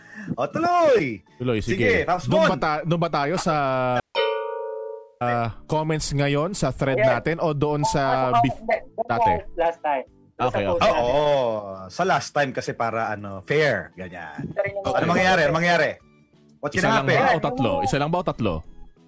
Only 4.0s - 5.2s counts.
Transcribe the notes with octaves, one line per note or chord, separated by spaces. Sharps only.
A4 A#4 C5 C#5 A#5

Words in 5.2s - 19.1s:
comments ngayon sa thread Yeah. natin o doon sa bef- dati? Last time. Doon Okay, okay. Oo, natin. sa last time kasi para ano, fair. Ganyan. Ito rin yung O, mga- ano mangyayari? Ano mangyayari? What can isa lang happen? ba o tatlo? Isa lang ba o tatlo?